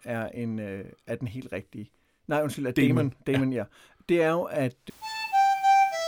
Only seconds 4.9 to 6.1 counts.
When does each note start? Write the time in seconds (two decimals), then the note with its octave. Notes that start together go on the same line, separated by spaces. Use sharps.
5.03 A5
5.32 G5
5.62 G5
5.92 E5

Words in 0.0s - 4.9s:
er, en, øh, er den helt rigtige. Nej, undskyld, at Damon. Damon, Damon, Damon ja. Det er jo, at